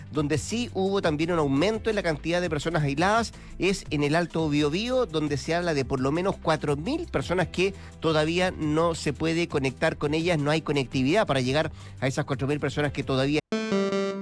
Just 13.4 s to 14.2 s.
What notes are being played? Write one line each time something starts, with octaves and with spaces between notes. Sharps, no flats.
A3
G3
G3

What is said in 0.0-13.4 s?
Donde sí hubo también un aumento en la cantidad de personas aisladas es en el Alto Biobío, donde se habla de por lo menos 4.000 personas que todavía no se puede conectar con ellas, no hay conectividad para llegar a esas 4.000 personas que todavía